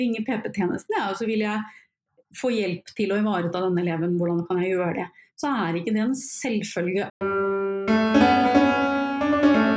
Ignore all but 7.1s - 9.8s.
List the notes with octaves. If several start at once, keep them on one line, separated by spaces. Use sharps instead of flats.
G3
A3
C#4
B3
B3
C#4
D4
D4
C#4
A3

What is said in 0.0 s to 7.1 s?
ringe PP-tjenesten ja, og så vil jeg få hjelp til å ivareta denne eleven, hvordan kan jeg gjøre det? Så er ikke det en selvfølge